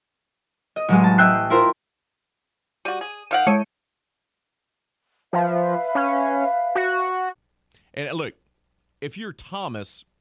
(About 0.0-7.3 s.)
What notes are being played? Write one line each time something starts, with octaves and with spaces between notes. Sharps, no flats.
D#5
A1 F#3 G#3
A5
D#5 E5 G5 E6 F#6 C7
E4 F4 A#4 C5
G3 F#4 D#7
G#4
D#3 F5 F#5 G6 D7
G#3 E4 A4 C#5 C#7 D#7
F3 B4 E5 F5
C#4
F#4